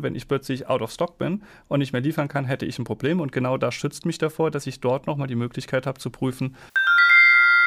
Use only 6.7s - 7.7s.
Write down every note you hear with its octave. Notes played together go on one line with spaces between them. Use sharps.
G6
F6
B6
C7